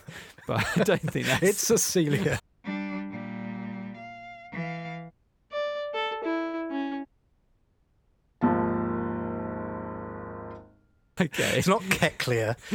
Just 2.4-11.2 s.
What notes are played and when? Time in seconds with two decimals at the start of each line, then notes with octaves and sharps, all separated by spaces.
2.64 G3 D4
3.10 A#2 G3
3.97 F5
4.52 E3 F5
5.52 D5
5.94 A4
6.24 E4
6.71 C#4
8.41 G#1 D#2 F3 F5 A5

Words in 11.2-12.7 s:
Okay. It's not Keklia.